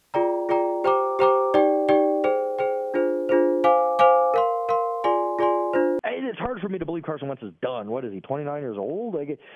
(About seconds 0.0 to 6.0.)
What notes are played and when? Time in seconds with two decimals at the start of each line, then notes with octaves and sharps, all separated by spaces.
0.14 F4 G#4 D5 G5 A#5
0.49 F4 G#4 D5 G5 A#5
0.84 G4 C5 G5 A#5 D6
1.19 G4 C5 G5 A#5 D6
1.54 D#4 G4 D5 G5
1.89 D#4 G4 D5 G5
2.24 G#4 C5 G5
2.59 G#4 C5 G5
2.94 D4 F4 G#4 C5
3.29 D4 F4 G#4 C5
3.64 C5 F5 G#5 D6
3.99 C5 F5 G#5 D6
4.34 A#4 F5 C6
4.69 A#4 F5 C6
5.04 F4 G#4 D5 G#5 C6
5.39 F4 G#4 D5 G#5 C6
5.73 D4 F4 C5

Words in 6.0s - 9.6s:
It's hard for me to believe Carson Wentz is done. What is he? 29 years old? Like,